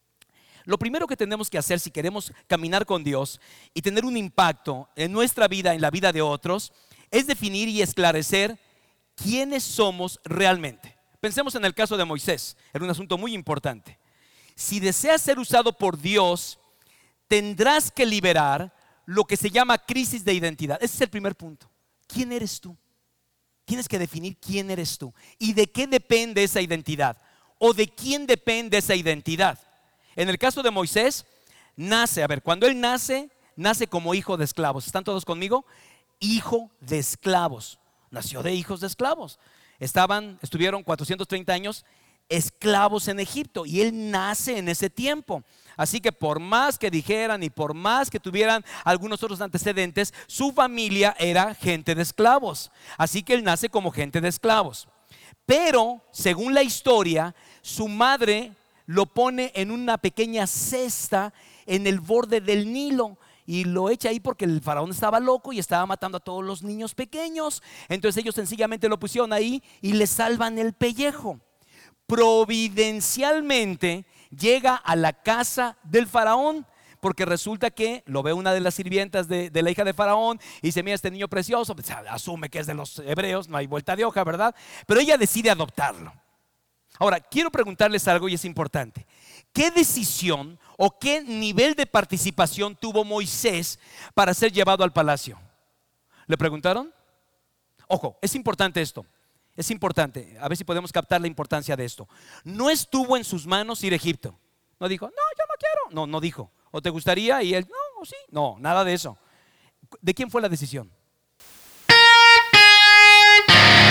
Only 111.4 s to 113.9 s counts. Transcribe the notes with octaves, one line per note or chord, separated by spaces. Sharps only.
A#4
G#4
G#2 F3